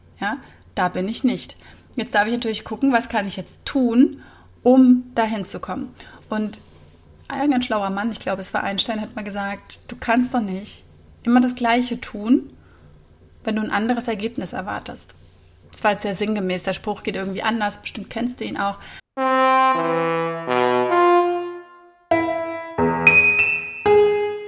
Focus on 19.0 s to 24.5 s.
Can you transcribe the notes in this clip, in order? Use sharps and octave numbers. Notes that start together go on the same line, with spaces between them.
C4
E3
B2
F4
E4
E2
D#7
E7
G#4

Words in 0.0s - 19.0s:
Ja, da bin ich nicht. Jetzt darf ich natürlich gucken, was kann ich jetzt tun, um dahin zu kommen. Und ein ganz schlauer Mann, ich glaube, es war Einstein, hat mal gesagt, du kannst doch nicht immer das Gleiche tun, wenn du ein anderes Ergebnis erwartest. Das war jetzt sehr sinngemäß, der Spruch geht irgendwie anders, bestimmt kennst du ihn auch,